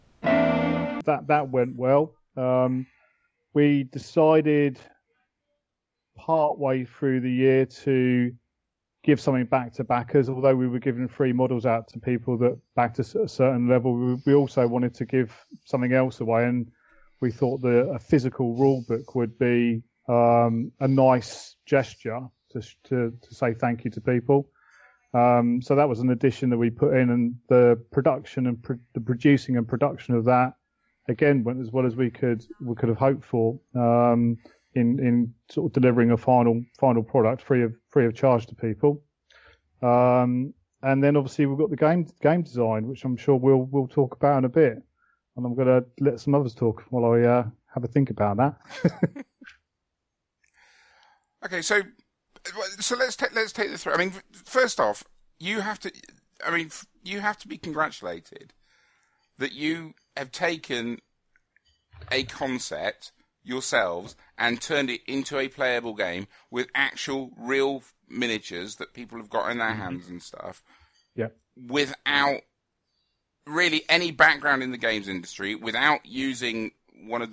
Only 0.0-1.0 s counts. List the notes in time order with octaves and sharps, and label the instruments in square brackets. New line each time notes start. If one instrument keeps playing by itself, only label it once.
[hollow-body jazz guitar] E2 E5 [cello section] A#3 C4 D4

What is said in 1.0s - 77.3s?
that that went well. Um, we decided partway through the year to give something back to backers. Although we were giving free models out to people that backed us at a certain level, we, also wanted to give something else away, and we thought that a physical rule book would be um, a nice gesture to, to to say thank you to people. Um, so that was an addition that we put in, and the production and pro- the producing and production of that again went as well as we could we could have hoped for um, in in sort of delivering a final final product free of free of charge to people. Um, and then obviously we've got the game game design, which I'm sure we'll we'll talk about in a bit. And I'm going to let some others talk while I uh, have a think about that. Okay, so so let's take let's take this through. I mean, first off, you have to. I mean, you have to be congratulated that you have taken a concept yourselves and turned it into a playable game with actual real miniatures that people have got in their mm-hmm. hands and stuff yeah. without really any background in the games industry, without using one of